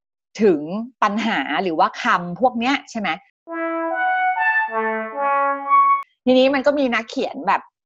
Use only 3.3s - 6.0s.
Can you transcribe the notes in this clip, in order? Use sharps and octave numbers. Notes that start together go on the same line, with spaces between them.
E4
F#5
A5
A3
C#4
C#6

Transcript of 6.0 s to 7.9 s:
ทีนี้มันก็มีนักเขียนแบบ